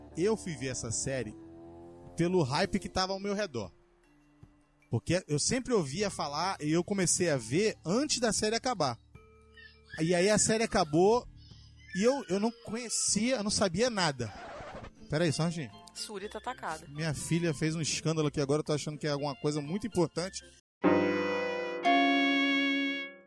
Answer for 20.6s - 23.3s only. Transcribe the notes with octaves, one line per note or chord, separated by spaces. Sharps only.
G2 F3 D#4 B4
C#4 F4 C#5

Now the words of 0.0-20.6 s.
Eu fui ver essa série pelo hype que tava ao meu redor. Porque eu sempre ouvia falar e eu comecei a ver antes da série acabar. E aí a série acabou e eu, eu não conhecia, eu não sabia nada. Pera aí, só um instantinho. Surita atacada. Minha filha fez um escândalo aqui agora, eu tô achando que é alguma coisa muito importante.